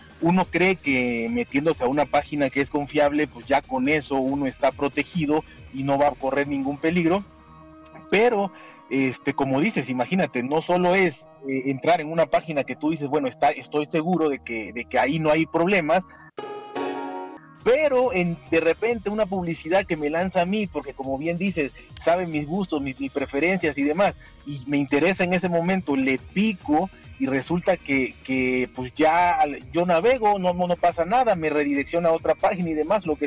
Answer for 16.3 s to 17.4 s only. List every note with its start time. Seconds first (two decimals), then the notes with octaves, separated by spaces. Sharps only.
16.39 G#4
16.75 C#4 D#4 F#4 A#4 G#5